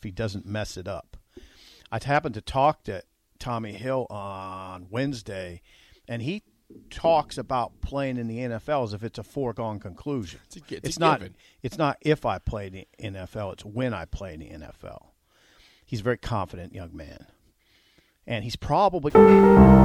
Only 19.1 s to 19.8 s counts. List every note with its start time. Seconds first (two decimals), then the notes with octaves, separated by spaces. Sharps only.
19.15 G3 A4
19.43 A#4
19.56 C2